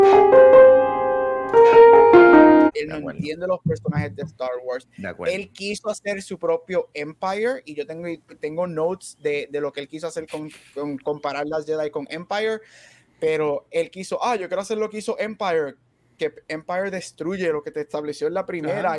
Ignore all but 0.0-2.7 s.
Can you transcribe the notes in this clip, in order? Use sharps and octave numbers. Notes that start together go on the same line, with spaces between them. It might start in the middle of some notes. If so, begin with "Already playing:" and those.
Already playing: G4
G#4
C5
C5
A#4
A#4
G#4
F4
D#4